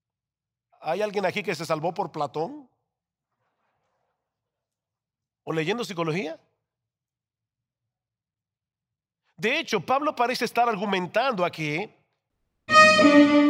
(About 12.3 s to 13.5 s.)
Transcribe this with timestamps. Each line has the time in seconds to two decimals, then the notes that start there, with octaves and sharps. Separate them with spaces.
12.71 D#5
13.03 D4